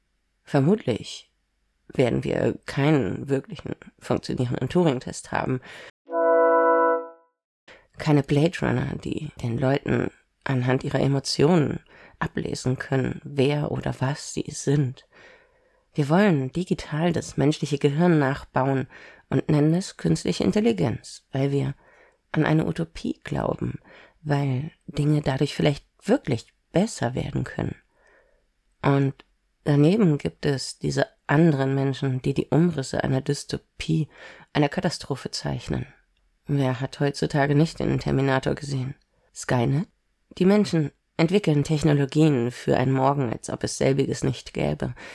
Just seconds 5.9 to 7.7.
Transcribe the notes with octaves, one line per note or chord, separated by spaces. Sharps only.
C#4 E4 B4 E5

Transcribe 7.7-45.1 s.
keine Blade Runner, die den Leuten anhand ihrer Emotionen ablesen können, wer oder was sie sind. Wir wollen digital das menschliche Gehirn nachbauen und nennen es künstliche Intelligenz, weil wir an eine Utopie glauben, weil Dinge dadurch vielleicht wirklich besser werden können. Und daneben gibt es diese anderen Menschen, die die Umrisse einer Dystopie, einer Katastrophe zeichnen. Wer hat heutzutage nicht den Terminator gesehen? Skynet? Die Menschen entwickeln Technologien für ein Morgen, als ob es selbiges nicht gäbe.